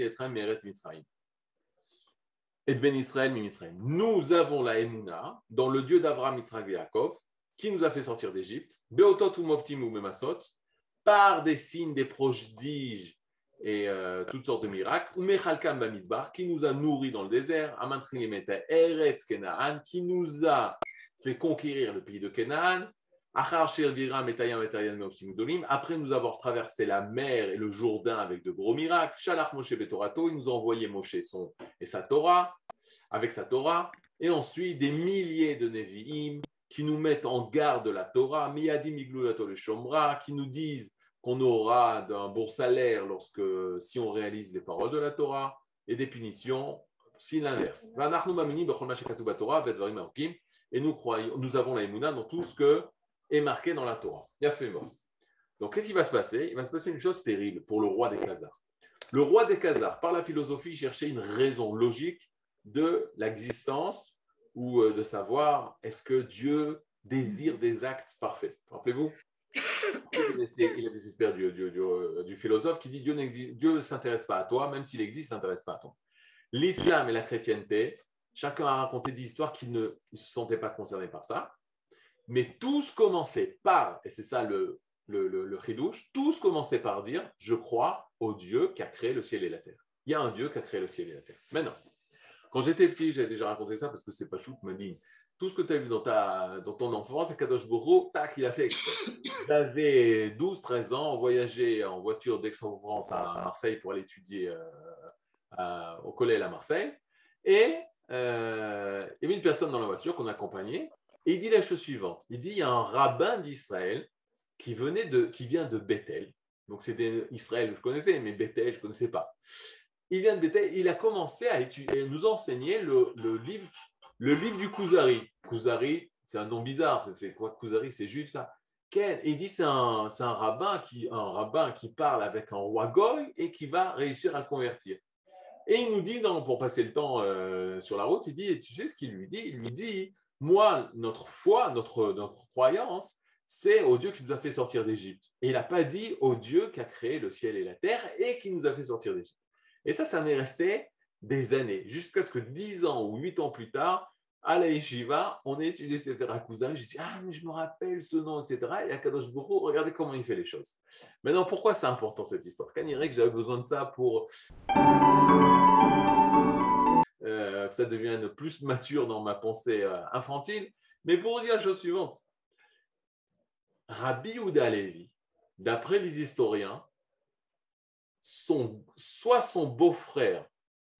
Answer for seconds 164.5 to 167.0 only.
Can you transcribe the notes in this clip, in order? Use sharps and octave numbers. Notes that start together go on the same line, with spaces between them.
G5
D2 C#3 G3 D4 A5
B5
C#3 F#3 A3 C#6
B5
B5
A5
C#3 G3 D4 G5
A5
B2 F#3 A3 D4 C#6
B5
E3 B3 A5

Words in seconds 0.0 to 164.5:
Et Ben Nous avons la Emouna dans le Dieu d'Avraham, Israël Yaakov, qui nous a fait sortir d'Égypte, Beotot ou Moftim par des signes, des prodiges et euh, toutes sortes de miracles, qui nous a nourris dans le désert, Eretz Kenaan, qui nous a fait conquérir le pays de Kenaan, après nous avoir traversé la mer et le Jourdain avec de gros miracles, Shalach Moshe Betorato, il nous a envoyé Moshe son et sa Torah, avec sa Torah, et ensuite des milliers de Nevi'im qui nous mettent en garde de la Torah, Miyadim Shomra, qui nous disent qu'on aura d'un bon salaire lorsque, si on réalise les paroles de la Torah, et des punitions si l'inverse. Et nous, croyons, nous avons la émouna dans tout ce que est marqué dans la Torah. Il a fait mort. Donc, qu'est-ce qui va se passer? Il va se passer une chose terrible pour le roi des Khazars. Le roi des Khazars, par la philosophie, cherchait une raison logique de l'existence ou euh, de savoir est-ce que Dieu désire des actes parfaits? Rappelez-vous? Il a des experts du, euh, du, philosophe qui dit Dieu ne s'intéresse pas à toi, même s'il existe, il ne s'intéresse pas à toi. L'islam et la chrétienté, chacun a raconté des histoires qui ne se sentaient pas concernés par ça, mais tous commençaient par, et c'est ça le, le, le, chidouche, tous commençaient par dire Je crois au Dieu qui a créé le ciel et la terre. Il y a un Dieu qui a créé le ciel et la terre. Maintenant, quand j'étais petit, j'avais déjà raconté ça parce que c'est pas chou me dit tout ce que tu as vu dans, ta, dans ton enfance, c'est Kadosh Bourou, tac, il a fait exprès. J'avais 12-13 ans, on voyageait en voiture d'Aix-en-Provence à Marseille pour aller étudier euh, au collège à Marseille. Et euh, il y avait une personne dans la voiture qu'on accompagnait. Et il dit la chose suivante. Il dit, il y a un rabbin d'Israël qui, venait de, qui vient de Bethel. Donc c'était Israël que je connaissais, mais Bethel, je ne connaissais pas. Il vient de Bethel, il a commencé à nous enseigner le, livre le livre du Kuzari. Kuzari, c'est un nom bizarre. Ça fait quoi Kuzari, c'est juif ça. Il dit c'est un, un, rabbin qui, un rabbin qui parle avec un roi goy et qui va réussir à le convertir. Et il nous dit, pour passer le temps euh, sur la route, il dit, tu sais ce qu'il lui dit? Il lui dit, moi, notre foi, notre, notre croyance, c'est au Dieu qui nous a fait sortir d'Égypte. Et il n'a pas dit au Dieu qui a créé le ciel et la terre et qui nous a fait sortir d'Égypte. Et ça, ça m'est resté des années, jusqu'à ce que dix ans ou huit ans plus tard, à la Yeshiva, on étudié Sefer Akuzan, je dis, ah, je me rappelle ce nom, etc. Et Kadosh Boko, regardez comment il fait les choses. Maintenant, pourquoi c'est important cette histoire? Quand que j'avais besoin de ça pour